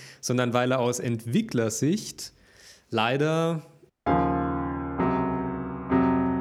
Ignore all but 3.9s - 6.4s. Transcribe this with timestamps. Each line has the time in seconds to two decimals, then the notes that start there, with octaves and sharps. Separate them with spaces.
4.06 D#2 C#3 F3 F5 G#5
4.98 C#2 C3 F#3
5.90 F2 C3 F#3